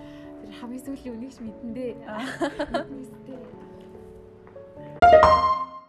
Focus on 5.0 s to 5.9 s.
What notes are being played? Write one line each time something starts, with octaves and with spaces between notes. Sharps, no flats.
F5
D#5
C6